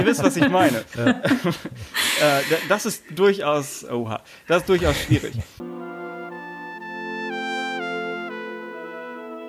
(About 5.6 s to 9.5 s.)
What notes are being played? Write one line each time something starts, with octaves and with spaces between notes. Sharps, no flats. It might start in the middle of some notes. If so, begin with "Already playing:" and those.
Already playing: F3 B3 D4 F4
F5
A5
F3 A3 C4 F4 A4 A5
G5
F5
B4
B3 E4 A4 E5